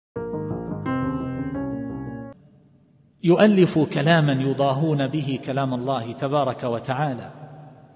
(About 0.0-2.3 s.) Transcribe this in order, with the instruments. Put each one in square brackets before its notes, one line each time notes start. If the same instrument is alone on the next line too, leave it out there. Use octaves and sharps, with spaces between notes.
[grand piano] A#1 A#3
G#2 D#3
A#1
G#2 D#3
F1 C4
D#2 C#3
F1
D#2 C#3
C2 C#4
A#2
C2
A#2